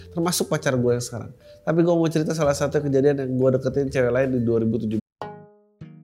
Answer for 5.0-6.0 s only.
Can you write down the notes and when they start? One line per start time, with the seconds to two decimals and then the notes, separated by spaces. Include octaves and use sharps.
5.21 G#2 D#3 F#3 G#3 A#3
5.81 D#3 F#3 A#3